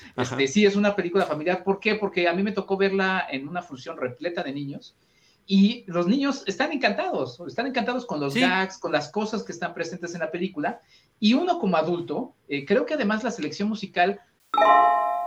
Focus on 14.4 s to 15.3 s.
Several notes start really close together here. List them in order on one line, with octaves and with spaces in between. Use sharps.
E6 G#5 E5 C6 F5